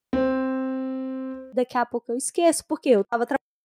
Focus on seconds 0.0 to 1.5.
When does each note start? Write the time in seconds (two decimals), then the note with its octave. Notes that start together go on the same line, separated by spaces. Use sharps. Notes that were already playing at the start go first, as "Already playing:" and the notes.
0.13 C4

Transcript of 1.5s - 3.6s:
daqui a pouco eu esqueço, porque eu tava tra